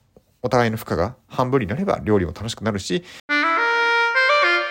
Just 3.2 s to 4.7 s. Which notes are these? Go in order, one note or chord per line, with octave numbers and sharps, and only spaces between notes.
D4
E4
A#4
C5
D5
F4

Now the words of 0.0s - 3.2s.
お互いの負荷が半分になれば料理も楽しくなるし、